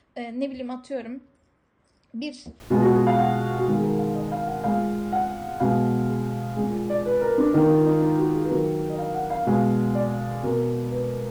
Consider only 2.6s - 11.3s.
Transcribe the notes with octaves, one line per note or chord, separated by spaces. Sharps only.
B2 G#3 F4
F#4
G#4
F5
F#5
F#4
D#3 G#3 G#4
G#4
A#4
F5
D#5
F5
F#5
A#2 G#3 F5
F#5
B2 G#3 F5
G#4
A#2 G#3 G#4
D5
B4
A#4
D4
D#3 A#3 D#4
F4
D#4
F4
F#4
G#4
B4
D#3 F#3 A#3 A#4
D#5
F5
F#5
F5
B2 G#3 F5
D5
B2 A#3 A#4
B4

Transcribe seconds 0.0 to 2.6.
e, ne bileyim atıyorum bir